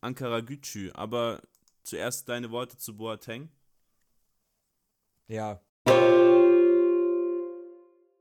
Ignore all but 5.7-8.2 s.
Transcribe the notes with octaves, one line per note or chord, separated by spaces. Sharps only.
E4 F4 G4 A#4 C5 C#5